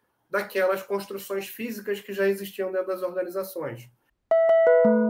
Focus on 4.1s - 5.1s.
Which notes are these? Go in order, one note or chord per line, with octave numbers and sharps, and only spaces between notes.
E5
E5
B4
A3